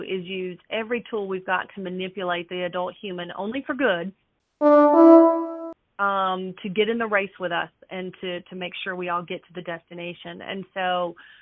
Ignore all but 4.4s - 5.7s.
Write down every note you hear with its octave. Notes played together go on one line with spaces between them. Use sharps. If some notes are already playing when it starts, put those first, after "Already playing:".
D4
E4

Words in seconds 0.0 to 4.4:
is use every tool we've got to manipulate the adult human, only for good,